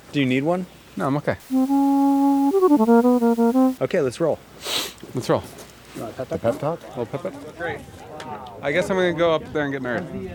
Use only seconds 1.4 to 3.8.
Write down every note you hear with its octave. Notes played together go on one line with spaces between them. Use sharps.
C4
C#4
G4
F#4
D4
A3
A#3
B3
A#3
A#3
C4